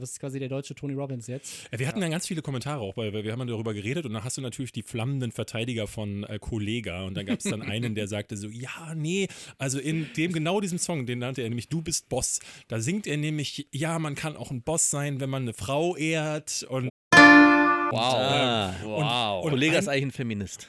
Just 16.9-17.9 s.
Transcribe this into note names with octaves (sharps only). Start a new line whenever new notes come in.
D4 F4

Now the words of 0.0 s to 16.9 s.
Das ist quasi der deutsche Tony Robbins jetzt. Ja, Wir hatten dann ganz viele Kommentare auch, weil wir haben darüber geredet und dann hast du natürlich die flammenden Verteidiger von äh, Kollega und dann gab es dann einen, der sagte so, ja, nee, also in dem genau diesem Song, den nannte er nämlich Du bist Boss, da singt er nämlich, ja, man kann auch ein Boss sein, wenn man eine Frau ehrt und